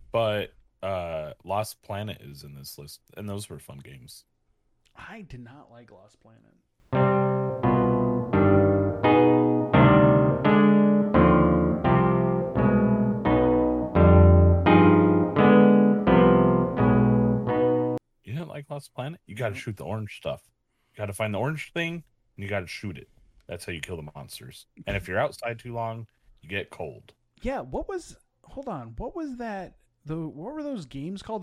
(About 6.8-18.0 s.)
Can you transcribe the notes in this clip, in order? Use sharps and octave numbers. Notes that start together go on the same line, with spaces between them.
C3 G3 C4
C2 B2 B3 F4
G1 G2 D#3 G3 D4
B2 B3 D#4 G#4
D2 C3 D#3 G3 D4
D3 G#3 D4
D#2 D3 F3 C4
C2 C3 F3 C4 G4
C2 B2 G#3
B1 B2 B3 D#4
F2 D3 G3
G2 F3 C4 D#4 G#4
D3 G#3 B3
C2 C3 F3 B3
B1 B2 G#3 B3
B2 B3 D#4